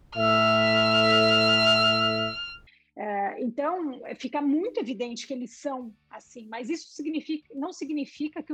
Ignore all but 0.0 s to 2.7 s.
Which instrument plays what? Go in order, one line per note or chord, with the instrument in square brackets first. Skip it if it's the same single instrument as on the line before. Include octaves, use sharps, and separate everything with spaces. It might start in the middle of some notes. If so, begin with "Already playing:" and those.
[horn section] A2 E5 [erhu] F6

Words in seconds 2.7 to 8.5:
É, então, fica muito evidente que eles são assim, mas isso significa, não significa que